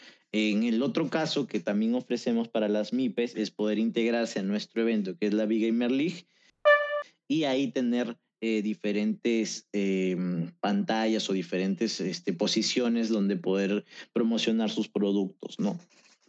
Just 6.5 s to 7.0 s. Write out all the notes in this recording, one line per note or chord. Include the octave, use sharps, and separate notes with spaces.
D5